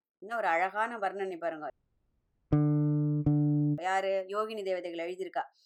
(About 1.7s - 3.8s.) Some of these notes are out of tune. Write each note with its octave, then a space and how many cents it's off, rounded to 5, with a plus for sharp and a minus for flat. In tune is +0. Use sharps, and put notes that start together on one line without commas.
D3 +20
D3 +10